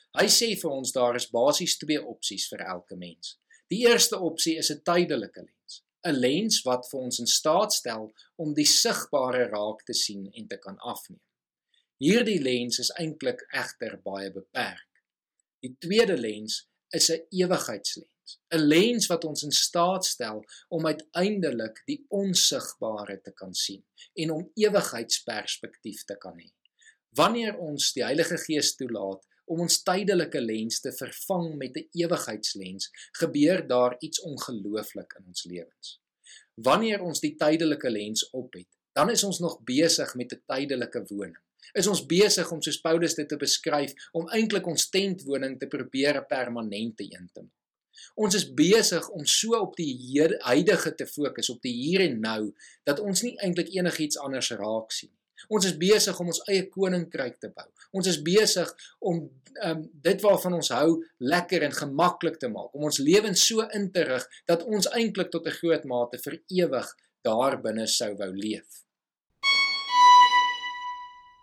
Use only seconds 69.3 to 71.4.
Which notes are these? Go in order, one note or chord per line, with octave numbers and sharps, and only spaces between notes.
C#6
B5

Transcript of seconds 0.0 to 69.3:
Hy sê vir ons daar is basies twee opsies vir elke mens. Die eerste opsie is 'n tydelike lens. 'n lens wat vir ons in staat stel om die sigbare raak te sien en te kan afneem. Hierdie lens is eintlik egter baie beperk. Die tweede lens is 'n ewigheidslens, 'n lens wat ons in staat stel om uiteindelik die onsigbare te kan sien en om ewigheidsperspektief te kan hê. Wanneer ons die Heilige Gees toelaat om ons tydelike lens te vervang met 'n ewigheidslens, gebeur daar iets ongelooflik in ons lewens. Wanneer ons die tydelike lens op het, dan is ons nog besig met 'n tydelike woning. Is ons besig om soos Paulus dit te beskryf om eintlik ons tentwoning te probeer 'n permanente een te maak. Ons is besig om so op die huidige te fokus op die hier en nou dat ons nie eintlik enigiets anders raak sien Ons is besig om ons eie koninkryk te bou. Ons is besig om um, dit waarvan ons hou lekker en gemaklik te maak, om ons lewens so in te rig dat ons eintlik tot 'n groot mate vir ewig daar binne sou wou leef.